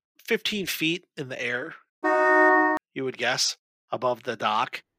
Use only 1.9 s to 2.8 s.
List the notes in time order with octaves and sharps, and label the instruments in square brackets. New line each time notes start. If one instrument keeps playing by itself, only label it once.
[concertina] D#4 F#4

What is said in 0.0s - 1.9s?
15 feet in the air,